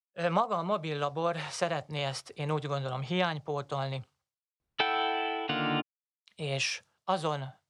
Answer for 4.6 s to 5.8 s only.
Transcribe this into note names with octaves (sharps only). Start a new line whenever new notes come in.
E4 A4 F#5 G5
D3 D#3 A#3 F4 F#5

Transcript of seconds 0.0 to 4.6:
Maga a mobil labor szeretné ezt, én úgy gondolom, hiánypótolni,